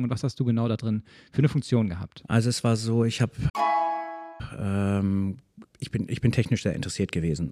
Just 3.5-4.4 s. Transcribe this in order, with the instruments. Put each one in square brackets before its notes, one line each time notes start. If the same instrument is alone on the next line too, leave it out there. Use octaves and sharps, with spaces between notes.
[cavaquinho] E4 F4 G#5 C#6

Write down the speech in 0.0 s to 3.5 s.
Und was hast du genau da drin für eine Funktion gehabt? Also es war so, ich habe